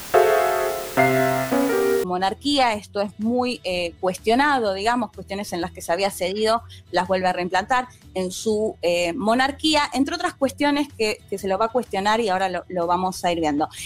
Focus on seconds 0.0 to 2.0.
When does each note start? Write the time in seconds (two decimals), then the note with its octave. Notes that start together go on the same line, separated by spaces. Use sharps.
0.14 F#4 G#4 A4 C5 E5 F5
0.97 C3 E5 F5 C7
1.52 B3 C#4
1.69 G4 A#4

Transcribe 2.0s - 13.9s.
monarquía. Esto es muy eh, cuestionado, digamos, cuestiones en las que se había cedido, las vuelve a reimplantar en su eh, monarquía, entre otras cuestiones que, se lo va a cuestionar y ahora lo, lo, vamos a ir viendo.